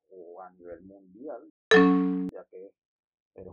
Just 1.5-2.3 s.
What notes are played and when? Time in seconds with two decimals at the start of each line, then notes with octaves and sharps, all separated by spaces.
1.71 A4
1.74 F#3
1.76 C#4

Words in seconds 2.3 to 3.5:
ya que eres